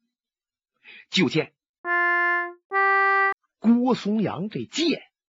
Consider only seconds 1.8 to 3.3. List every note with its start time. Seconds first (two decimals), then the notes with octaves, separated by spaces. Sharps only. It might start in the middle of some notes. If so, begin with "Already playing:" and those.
1.86 F4
2.73 G4